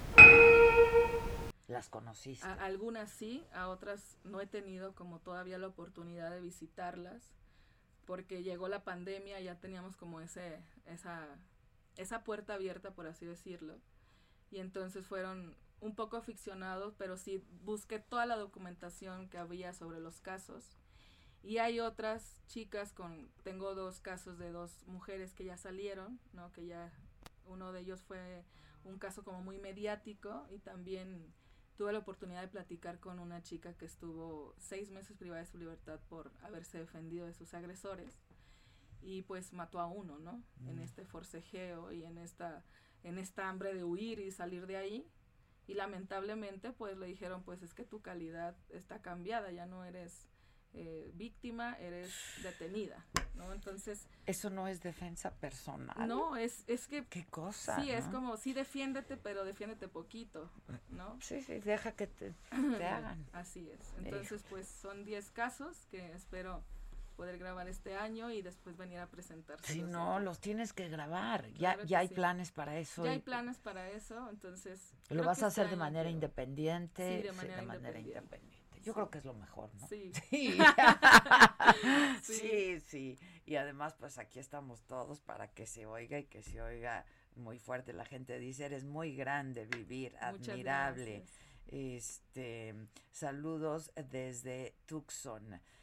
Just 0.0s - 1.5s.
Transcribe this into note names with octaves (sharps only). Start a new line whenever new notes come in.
A#4 D#7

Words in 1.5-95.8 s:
¿Las conociste? algunas sí, a otras no he tenido como todavía la oportunidad de visitarlas, porque llegó la pandemia ya teníamos como ese, esa, esa puerta abierta, por así decirlo. Y entonces fueron un poco aficionados, pero sí busqué toda la documentación que había sobre los casos. Y hay otras chicas con, tengo dos casos de dos mujeres que ya salieron, ¿no? Que ya, uno de ellos fue un caso como muy mediático y también tuve la oportunidad de platicar con una chica que estuvo seis meses privada de su libertad por haberse defendido de sus agresores y pues mató a uno, ¿no? En mm. este forcejeo y en esta, en esta hambre de huir y salir de ahí. Y lamentablemente pues le dijeron pues es que tu calidad está cambiada, ya no eres eh, víctima, eres detenida, ¿no? Entonces... Eso no es defensa personal. No, es, es que... ¿Qué cosa? Sí, es como, sí, defiéndete, pero defiéndete poquito, ¿no? Sí, sí, deja que te, hagan. Así es. Entonces, pues son 10 casos que espero poder grabar este año y después venir a presentarse. Si no, los tienes que grabar. ya ya hay planes para eso. Ya hay planes para eso, entonces. ¿Lo vas a hacer de manera independiente? Sí, de manera, independiente. Yo creo que es lo mejor, ¿no? Sí. Sí. sí. sí, Y además, pues aquí estamos todos para que se oiga y que se oiga muy fuerte. La gente dice, eres muy grande, vivir, admirable. Este, saludos desde Tucson.